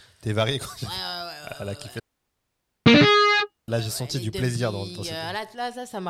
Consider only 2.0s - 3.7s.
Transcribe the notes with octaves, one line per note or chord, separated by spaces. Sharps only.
A#3
D4
G#4